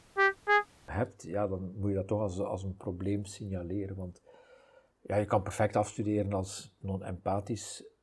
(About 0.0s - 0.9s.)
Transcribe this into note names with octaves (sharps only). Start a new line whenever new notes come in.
G4
G#4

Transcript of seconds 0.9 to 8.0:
hebt, ja, dan moet je dat toch als, als een probleem signaleren. Want ja, je kan perfect afstuderen als non-empathisch.